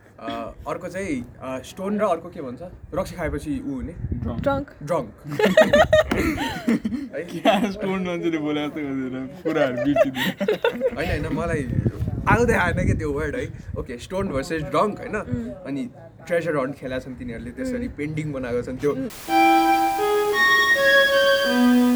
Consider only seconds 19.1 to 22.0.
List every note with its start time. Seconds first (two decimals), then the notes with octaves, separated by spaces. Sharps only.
19.30 E4 G5
19.99 G#4
20.33 C#6 A#6
20.74 C#5 G#6
21.09 C#5 G6
21.48 B3